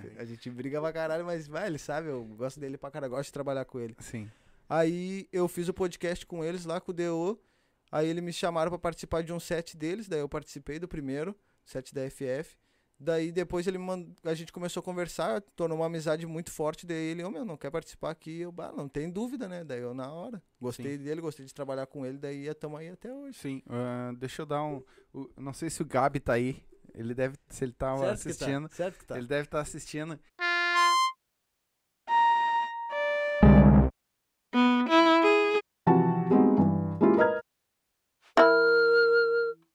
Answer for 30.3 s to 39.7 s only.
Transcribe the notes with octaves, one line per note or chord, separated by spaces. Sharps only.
F4
C6
A#5
D5
C2 D3 G3 G#3
B3
E4
G#4
C3 E3 F3 F#4 A5
G3 G#3 B3 C4 D#4 F#4
G2 E3
G#3 A#3 C#4 E4 F4 G4
A#4 B4 D#5 A#5 F6 G#6
E3 E4 A#4 F6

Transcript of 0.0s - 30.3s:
A gente briga pra caralho, mas, bah, ele sabe, eu gosto dele pra caralho, gosto de trabalhar com ele. Sim. Aí eu fiz o podcast com eles lá com o DO. Aí eles me chamaram pra participar de um set deles, daí eu participei do primeiro, set da FF. Daí depois ele mand... a gente começou a conversar, tornou uma amizade muito forte. Daí ele, ô meu, não quer participar aqui? Eu, bah, não tem dúvida, né? Daí eu na hora. Gostei dele, gostei de trabalhar com ele, daí estamos aí até hoje. Sim. ah, deixa eu dar um. o- não sei se o Gabi tá aí. Ele deve. Se ele tá Certo assistindo. que tá, certo que tá. Ele deve estar assistindo.